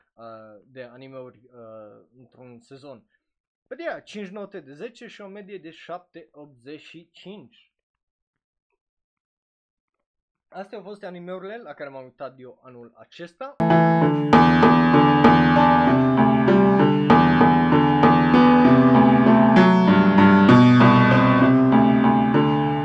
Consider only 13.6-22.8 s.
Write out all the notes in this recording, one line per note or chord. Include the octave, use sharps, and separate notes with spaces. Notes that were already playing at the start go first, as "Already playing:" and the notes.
Already playing: E3 A3
E3
D3
E2
E2
D3
E2
D4
C3
D2
G3
D3
E2
E2
D3
E2
B3
C3
D2
A3
F#3
G2
G2
B2
C2
C4
C3
D2
D2
D3